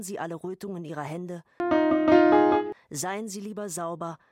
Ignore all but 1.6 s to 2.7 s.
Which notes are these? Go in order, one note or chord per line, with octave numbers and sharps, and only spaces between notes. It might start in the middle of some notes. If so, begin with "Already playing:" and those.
Already playing: F4
D#4
D#4
D#4
F4
G#4
G#4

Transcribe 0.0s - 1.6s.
Sie alle Rötungen Ihrer Hände,